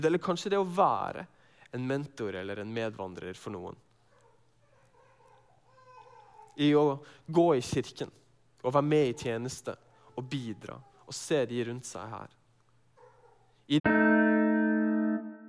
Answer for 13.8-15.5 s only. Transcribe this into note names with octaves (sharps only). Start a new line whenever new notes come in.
A3 D#4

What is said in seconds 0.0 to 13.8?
eller kanskje det å være en mentor eller en medvandrer for noen. I å gå i kirken og være med i tjeneste og bidra og se de rundt seg her. I